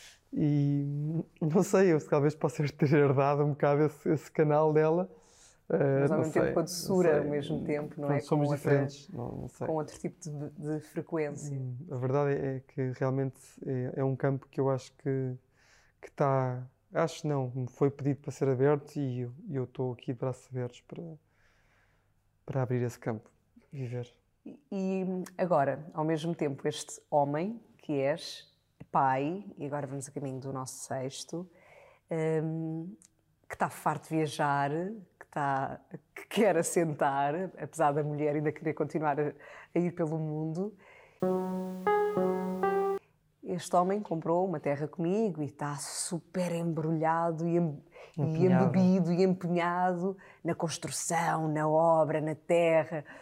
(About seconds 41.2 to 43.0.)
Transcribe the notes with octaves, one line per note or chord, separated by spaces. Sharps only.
F#3
G#4
F#3
G4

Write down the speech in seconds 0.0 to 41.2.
E não sei, eu talvez possa ter herdado um bocado esse, esse canal dela, Mas ao mesmo tempo com a doçura, ao mesmo tempo, não é? Somos com diferentes, outra, não, não, sei. Com outro tipo de, de frequência. Hum, a verdade é que realmente é, é um campo que eu acho que, que está. Acho não, foi pedido para ser aberto e eu estou aqui de braços abertos para, para abrir esse campo, viver. E agora, ao mesmo tempo, este homem que és, pai, e agora vamos a caminho do nosso sexto, um, que está farto de viajar, que, está, que quer assentar, apesar da mulher ainda querer continuar a, a ir pelo mundo.